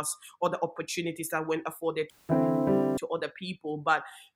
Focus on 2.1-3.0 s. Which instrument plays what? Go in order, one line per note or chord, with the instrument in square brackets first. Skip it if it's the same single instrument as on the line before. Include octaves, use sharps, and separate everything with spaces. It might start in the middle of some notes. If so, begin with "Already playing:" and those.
[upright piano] D3 C4 E4 [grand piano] E3
[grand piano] G3